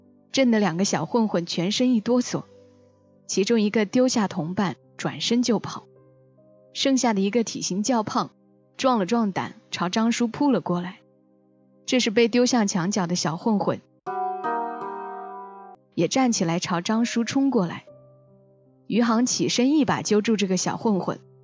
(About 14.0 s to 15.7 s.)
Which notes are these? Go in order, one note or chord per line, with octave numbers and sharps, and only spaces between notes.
G3 F#4
A#3 D#4
G3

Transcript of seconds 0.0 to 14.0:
震得两个小混混全身一哆嗦。其中一个丢下同伴，转身就跑；剩下的一个体型较胖，壮了壮胆，朝张叔扑了过来。这时被丢向墙角的小混混